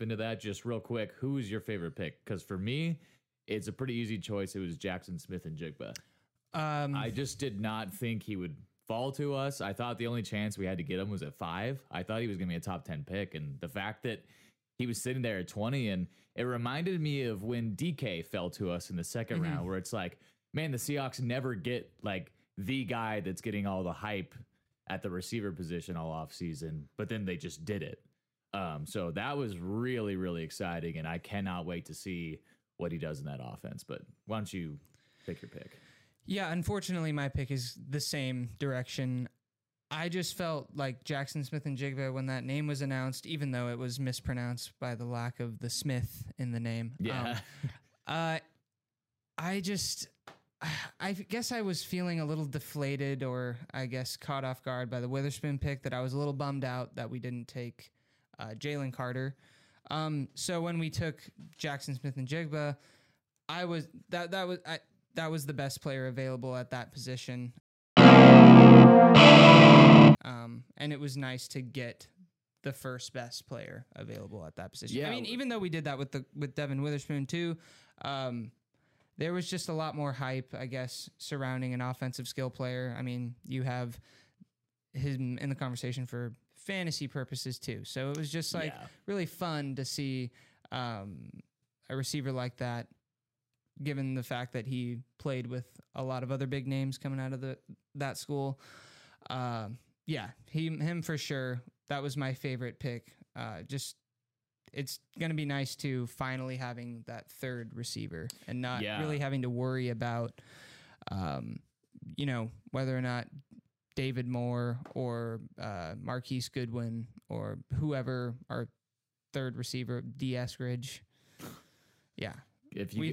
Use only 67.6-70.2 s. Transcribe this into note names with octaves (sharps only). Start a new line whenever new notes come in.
C2 F3 A#3 B3
D2 E3 D4
B5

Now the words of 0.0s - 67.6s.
into that, just real quick, who is your favorite pick? Because for me, it's a pretty easy choice. It was Jaxon Smith-Njigba. um, I just did not think he would fall to us. I thought the only chance we had to get him was at five. I thought he was going to be a top 10 pick. And the fact that he was sitting there at 20, and it reminded me of when DK fell to us in the 2nd round, where it's like, man, the Seahawks never get like the guy that's getting all the hype at the receiver position all off season, but then they just did it. Um, so that was really, really exciting. And I cannot wait to see what he does in that offense. But why don't you pick your pick? Yeah, unfortunately, my pick is the same direction. I just felt like Jaxon Smith-Njigba when that name was announced, even though it was mispronounced by the lack of the Smith in the name. Yeah. Um, uh, I just I guess I was feeling a little deflated, or I guess caught off guard by the Witherspoon pick. That I was a little bummed out that we didn't take uh, Jalen Carter. Um, so when we took Jaxon Smith-Njigba, I was that that was I, that was the best player available at that position,